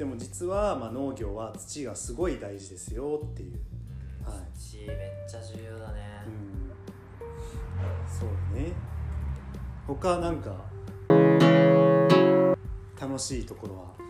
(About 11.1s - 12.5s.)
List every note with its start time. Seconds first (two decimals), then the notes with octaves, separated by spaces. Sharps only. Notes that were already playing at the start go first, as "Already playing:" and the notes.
Already playing: C#3 E3 G#3 C#4
11.40 C#3 E3 G#3 C#4
12.10 F#3 C#4 E4